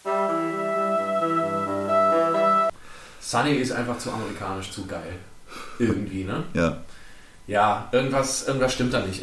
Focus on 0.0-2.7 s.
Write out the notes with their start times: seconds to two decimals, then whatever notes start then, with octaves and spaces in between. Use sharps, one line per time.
0.06 G3 E5
0.28 E3
0.52 G3
0.74 G3
0.97 G2
1.20 E3
1.43 G2
1.66 G2
1.88 G2 E5
2.11 E3
2.34 G3 E5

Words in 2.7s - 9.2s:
Sunny ist einfach zu amerikanisch, zu geil. Irgendwie, ne? Ja. Ja, irgendwas, irgendwas stimmt da nicht.